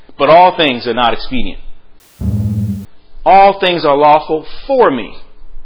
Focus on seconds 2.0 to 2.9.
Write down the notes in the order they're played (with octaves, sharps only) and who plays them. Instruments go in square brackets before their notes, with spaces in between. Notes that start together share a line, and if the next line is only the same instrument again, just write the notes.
[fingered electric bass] F#2 A2 G3 G#3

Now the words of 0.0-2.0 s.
but all things are not expedient.